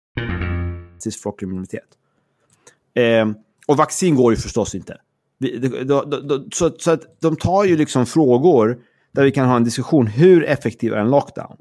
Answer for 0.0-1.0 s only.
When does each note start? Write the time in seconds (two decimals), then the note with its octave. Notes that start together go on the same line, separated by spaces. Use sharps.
0.17 A#2
0.29 F2
0.41 F2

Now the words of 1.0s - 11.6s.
till flockimmunitet. Eh, och vaccin går ju förstås inte. Så, så att de tar ju liksom frågor där vi kan ha en diskussion. Hur effektiv är en lockdown?